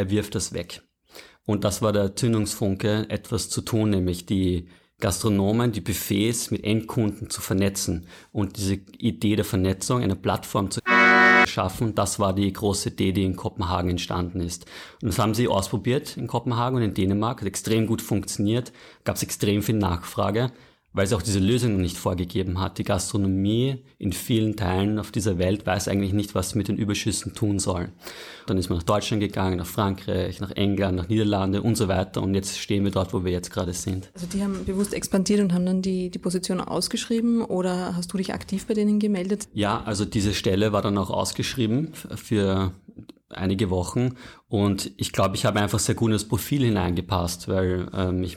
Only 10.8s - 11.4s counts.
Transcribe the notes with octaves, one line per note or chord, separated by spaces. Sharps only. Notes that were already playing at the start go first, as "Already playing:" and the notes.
A#2 G3 B3 E4 F#4